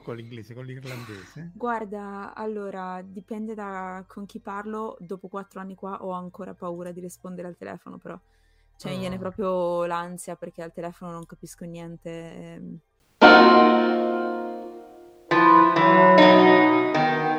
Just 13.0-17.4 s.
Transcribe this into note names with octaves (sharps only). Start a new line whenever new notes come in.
A#3 C4 D#4 F4 F#4
F3 E4 B4
E3 F#3
B2 D#4
D#3 B3 G5